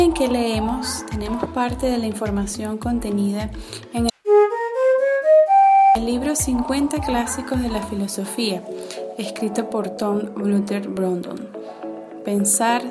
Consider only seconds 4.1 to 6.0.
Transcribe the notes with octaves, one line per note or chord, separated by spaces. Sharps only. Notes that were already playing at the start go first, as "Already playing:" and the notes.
G#4
A#4
C5
C#5
D#5
G5